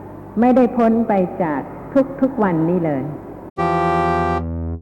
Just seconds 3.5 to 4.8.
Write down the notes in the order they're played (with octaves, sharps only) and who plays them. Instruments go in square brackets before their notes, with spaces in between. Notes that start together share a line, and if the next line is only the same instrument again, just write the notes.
[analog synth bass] E2 [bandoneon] F3 G4